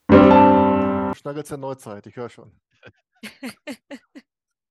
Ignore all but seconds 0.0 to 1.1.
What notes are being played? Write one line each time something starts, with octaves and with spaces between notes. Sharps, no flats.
G2 G3 C4
A5